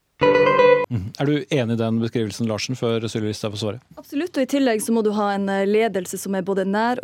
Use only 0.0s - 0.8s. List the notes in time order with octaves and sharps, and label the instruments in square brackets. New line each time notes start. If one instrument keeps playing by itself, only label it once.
[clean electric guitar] D3 G3 B4
B4
C5
B4